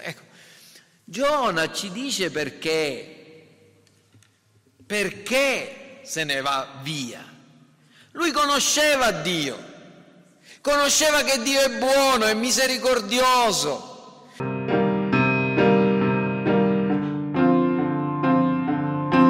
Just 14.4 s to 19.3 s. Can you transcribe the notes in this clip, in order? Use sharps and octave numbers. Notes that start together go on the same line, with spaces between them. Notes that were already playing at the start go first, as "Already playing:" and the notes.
Already playing: C3 G3 A#3
D#3 G3 A#3
C3
D#3 G3 A#3
C3
D#3 G3 A#3
D3
F3 C4 F4
D3
F3 C4 F4
D3
F3 C4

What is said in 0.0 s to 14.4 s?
Ecco. Giona ci dice perché, perché se ne va via. Lui conosceva Dio, conosceva che Dio è buono, è misericordioso,